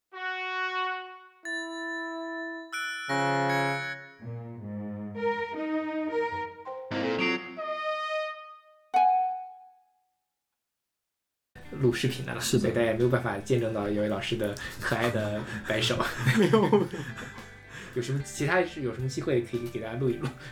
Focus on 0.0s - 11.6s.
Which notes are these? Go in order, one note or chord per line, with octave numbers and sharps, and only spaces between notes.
F#4
E4 A6
E6 F#6 D7
C#3 F3 A#6
G#6 C#7
A#2
G#2
A#4
D#4
A#4
C5 G5 C6
G#2 A#3 C4 E4 C5
A#2 A4
F#3 C4 F4 C7 D7 F7
D#5
F#5 G#5